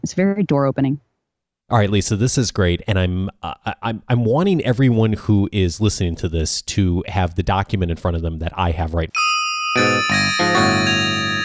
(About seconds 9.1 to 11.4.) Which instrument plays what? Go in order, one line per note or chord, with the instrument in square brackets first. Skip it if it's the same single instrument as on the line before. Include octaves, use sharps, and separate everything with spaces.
[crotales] D#6 E6 D#7
[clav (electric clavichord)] G#2 B2 [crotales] A6 D7
[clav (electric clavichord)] G1 [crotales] G#6 A#6 D#7
[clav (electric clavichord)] G#2 F3
[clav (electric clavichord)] G1 A2 F#4 [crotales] A6 A#6
[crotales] G#6 F7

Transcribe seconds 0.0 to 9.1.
It's very door opening. All right, Lisa, this is great, and I'm uh, I'm I'm wanting everyone who is listening to this to have the document in front of them that I have right